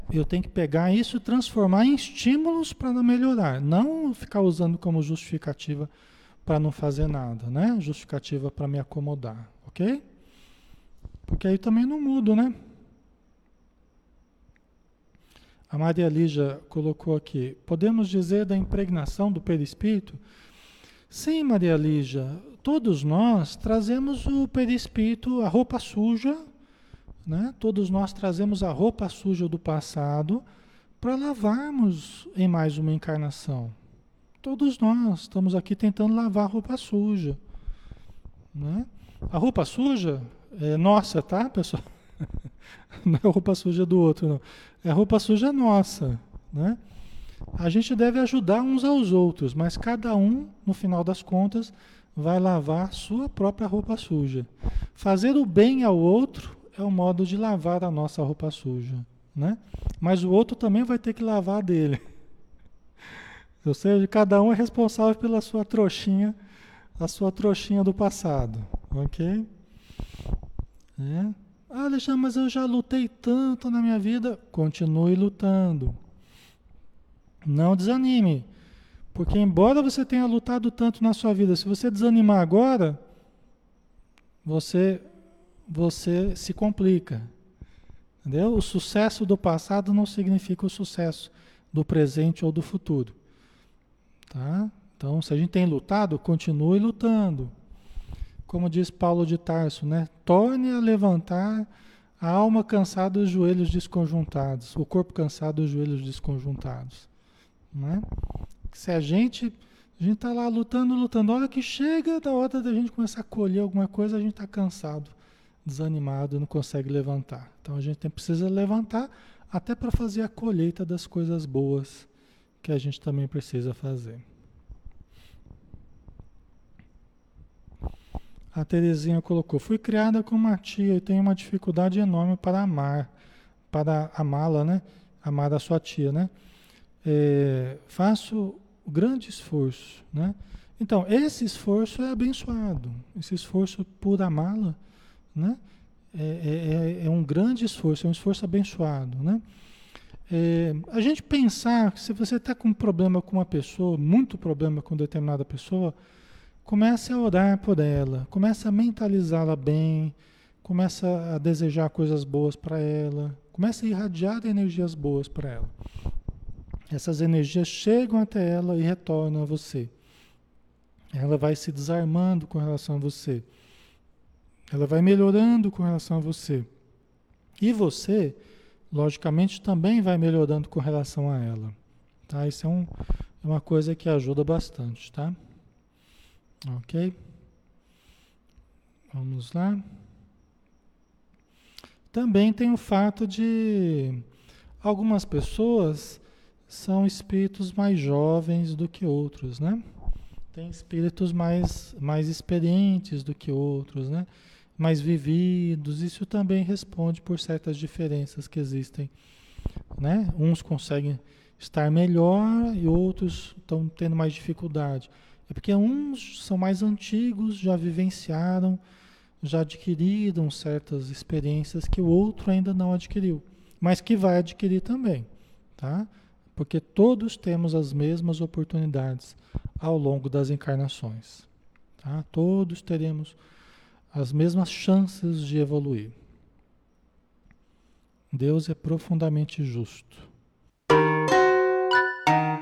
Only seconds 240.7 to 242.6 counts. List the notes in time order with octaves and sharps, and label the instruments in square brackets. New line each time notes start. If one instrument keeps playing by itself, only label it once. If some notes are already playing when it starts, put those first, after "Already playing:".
[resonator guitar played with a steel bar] D#3 [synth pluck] G4 A#4 B5
[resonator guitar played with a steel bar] F#4 C5
[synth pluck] B5 F#6 A6
[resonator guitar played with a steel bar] D#3 [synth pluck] F#5 A#5